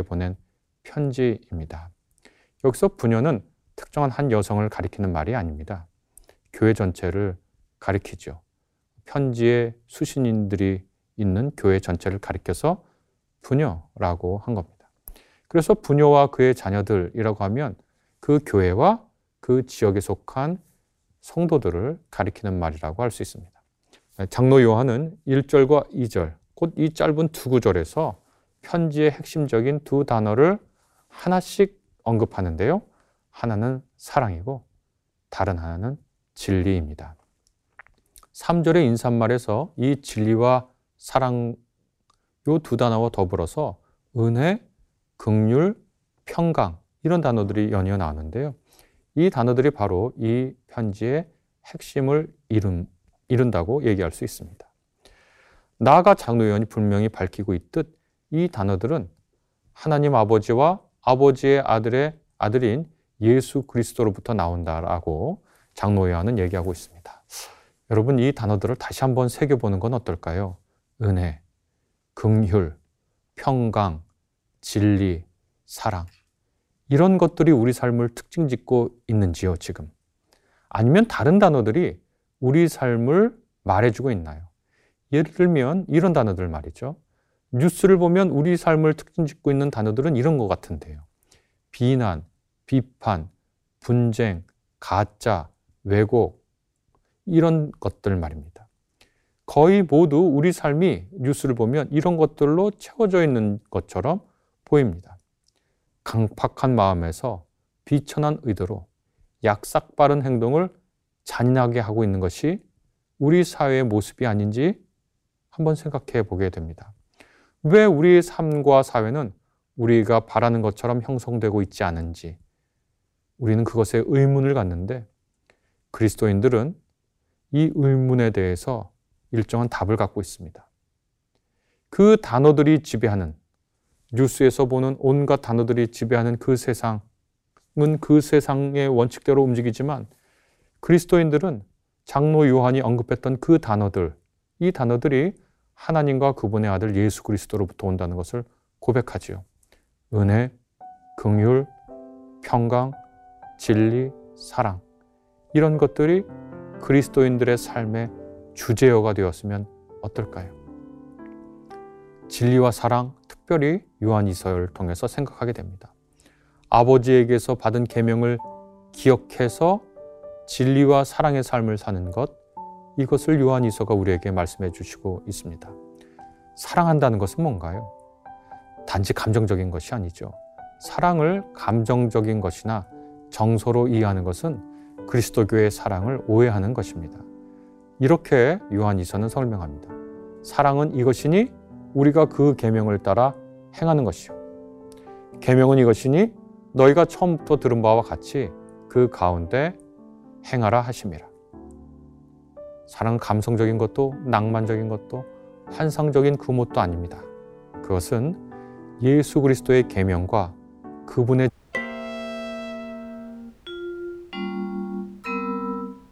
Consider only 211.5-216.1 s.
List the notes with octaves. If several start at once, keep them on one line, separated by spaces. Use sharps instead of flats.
A#3 G4 C5 E5 B6
F4
G3 A#3 C#4 F4
G3 B3 C4 A#4 B5 E6